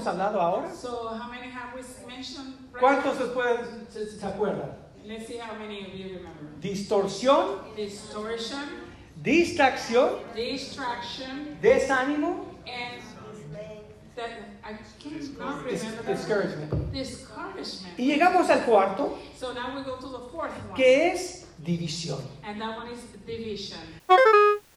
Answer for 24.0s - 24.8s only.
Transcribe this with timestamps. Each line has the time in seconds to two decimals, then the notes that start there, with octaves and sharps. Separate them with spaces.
24.10 F#4
24.17 C5
24.25 A4
24.33 G#4